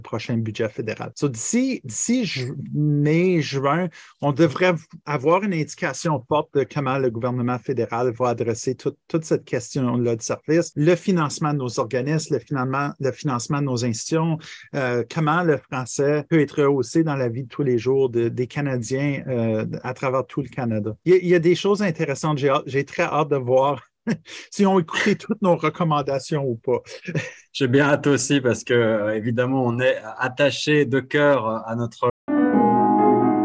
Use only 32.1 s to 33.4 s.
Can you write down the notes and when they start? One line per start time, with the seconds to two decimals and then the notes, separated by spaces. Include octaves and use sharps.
32.28 D4
32.37 B3
32.45 A#3
32.53 B2 G#3
32.70 B2
32.76 D#4 F#4
32.87 B2
32.98 F4 G#4
33.04 B2
33.21 B2 D#4 F#4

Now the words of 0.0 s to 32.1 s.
prochain budget fédéral. So, d'ici d'ici mai, juin, on devrait avoir une indication forte de comment le gouvernement fédéral va adresser toute cette question-là de service, le financement nos organismes, le financement, le financement de nos institutions, euh, comment le français peut être rehaussé dans la vie de tous les jours des Canadiens euh, à travers tout le Canada? Il y, a, des choses intéressantes. J'ai très hâte de voir si on écouté toutes nos recommandations ou pas. J'ai bien hâte aussi parce que euh, évidemment on est attaché de cœur à notre